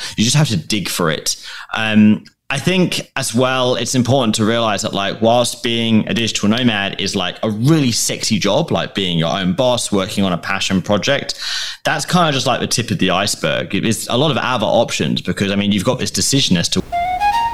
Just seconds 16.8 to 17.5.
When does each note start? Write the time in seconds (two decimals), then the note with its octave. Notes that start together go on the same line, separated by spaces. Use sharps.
16.92 F5
17.05 F#5
17.20 G#5
17.33 A#5